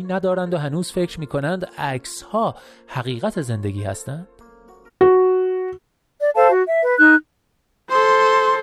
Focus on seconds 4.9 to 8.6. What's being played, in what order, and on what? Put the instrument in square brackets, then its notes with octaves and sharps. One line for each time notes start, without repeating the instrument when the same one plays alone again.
[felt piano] F#4
[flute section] D5
A4 C5 F5 A5
F#4
E5
B4
D#4 F#6
[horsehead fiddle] A4 C5 [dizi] C6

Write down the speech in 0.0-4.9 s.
ندارند و هنوز فکر می کنند عکس ها حقیقت زندگی هستند؟